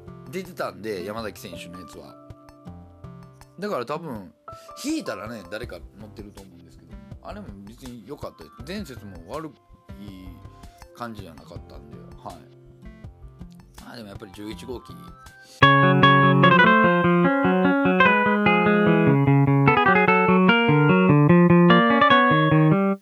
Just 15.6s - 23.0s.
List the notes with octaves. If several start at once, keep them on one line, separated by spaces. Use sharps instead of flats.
C#3 C#5
F#3
C#3 C#5
F#3
F3 C#5
C5
B4
A3 C5
F3
F3
C#4
F#3
C#4
F#3
C5
G#3 B4
G#3
F3 G#4
G#3
E3
C#3
C#3
C#3
B3 A4
G#4
F#3 G4
G#4
F#3 A4
F#3
A#3 A#4
D3
F#3
D3
F3
F3
A#3 D5
C#4
D5
B3 C#5
D#3
D#3
G3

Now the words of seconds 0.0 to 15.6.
出てたんで山崎選手のやつは。だから多分引いたらね誰か乗ってると思うんですけど。あれも別に良かったです。前節も悪い感じじゃなかったんで。はい。あでもやっぱり11号機